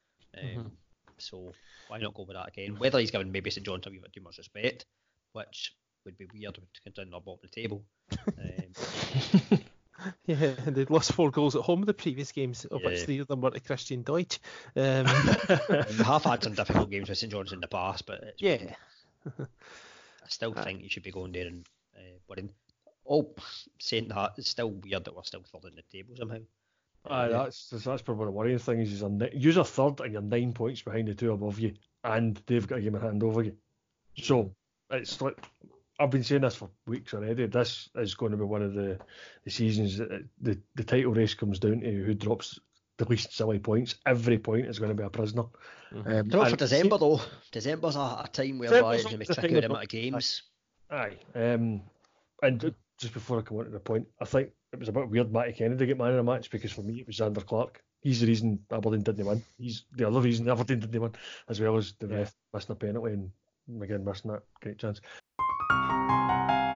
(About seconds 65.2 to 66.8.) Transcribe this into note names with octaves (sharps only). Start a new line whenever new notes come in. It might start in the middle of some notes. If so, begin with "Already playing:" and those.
C6
C#6
D#6
C2 C#6 F6
C3 A#5 C#6
C2 G#5 C6
C2 F#5 A#5
C3 F5 G#5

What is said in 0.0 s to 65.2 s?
Um, Mhm. So why not go with that again? Whether he's given maybe St John's a wee bit too much respect, which would be weird considering they're bottom of the table. Um, Yeah, and they'd lost four goals at home in the previous games, of Yeah. which three of them were to Christian Doidge. Um, and we have had some difficult games with St John's in the past, but it's, yeah, I still think you should be going there and uh, winning. Oh, saying that, it's still weird that we're still third in the table somehow. Aye, that's that's probably the worrying thing is you're, ni- you're third and you're nine points behind the two above you, and they've got a game in hand over you. So it's like I've been saying this for weeks already. This is going to be one of the, the seasons that the the title race comes down to who drops the least silly points. Every point is going to be a prisoner. Um, Not for and- December though. December's a, a time whereby December's it's going to be the tricky with the amount of games. Aye. Um, and just before I come on to the point, I think it was a bit weird Matty Kennedy get man in a match because for me it was Zander Clark. He's the reason Aberdeen didn't win. He's the other reason Aberdeen didn't win, as well as the ref missing a penalty and McGinn missing that great chance.